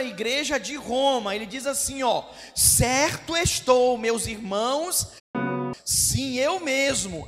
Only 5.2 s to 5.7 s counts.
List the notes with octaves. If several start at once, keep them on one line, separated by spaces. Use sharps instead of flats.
C#3 F#3 B3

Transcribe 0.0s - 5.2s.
a igreja de Roma. Ele diz assim, ó: "Certo estou, meus irmãos,